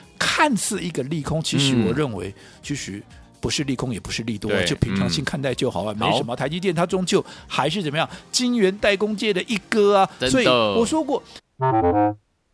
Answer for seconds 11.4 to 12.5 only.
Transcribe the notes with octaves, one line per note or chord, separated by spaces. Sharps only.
C3
A2
F2
G#2